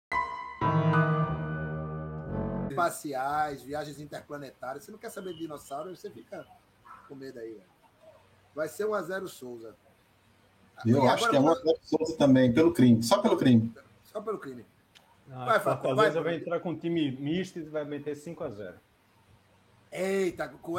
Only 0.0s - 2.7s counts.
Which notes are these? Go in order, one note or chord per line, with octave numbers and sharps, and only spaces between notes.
B5 C6 B6
A2 D#3 E3
D6 D#6 F#6
D#2
F#1 A3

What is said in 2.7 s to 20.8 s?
espaciais, viagens interplanetárias. Você não quer saber de dinossauro, você fica com medo aí, velho. Vai ser 1x0 Souza. Eu E acho que é agora, 1 a 0 Souza também, pelo crime. Só pelo crime. Só pelo crime. Ah, Vai, Fortaleza vai. vai entrar com um time misto e vai meter 5x0. Eita, com